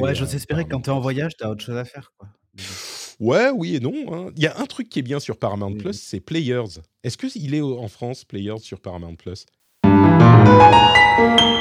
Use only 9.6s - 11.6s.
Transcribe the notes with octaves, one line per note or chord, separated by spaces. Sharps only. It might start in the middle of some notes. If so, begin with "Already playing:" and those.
G2
E3
A#2
G#2
B4
G#5
A#5
B6
A#3
G7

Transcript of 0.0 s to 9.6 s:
Ouais, j'ose espérer que quand tu es en voyage, tu as autre chose à faire. Quoi. Ouais, oui et non. Hein. Il y a un truc qui est bien sur Paramount Plus, c'est Players. Est-ce qu'il est en France, Players, sur Paramount Plus?